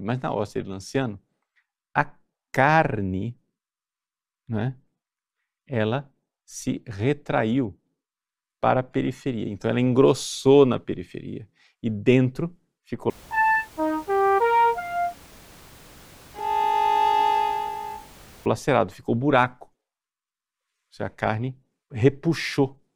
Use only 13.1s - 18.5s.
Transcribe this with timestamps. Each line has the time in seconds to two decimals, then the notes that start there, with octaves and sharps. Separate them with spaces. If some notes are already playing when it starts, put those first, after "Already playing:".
13.32 A5
13.78 D#4
14.07 G4
14.41 A#4
14.76 F5
16.39 G#4 A5